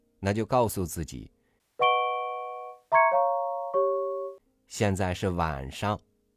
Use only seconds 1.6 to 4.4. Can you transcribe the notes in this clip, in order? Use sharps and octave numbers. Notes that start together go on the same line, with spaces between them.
B4 D#5 F#5 C#6 D7 G7
E5 A#5 C6 C#6 G#6 C#7
C#5 F5 A#5 C#6
G4 C#5 C#6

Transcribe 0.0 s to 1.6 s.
那就告诉自己，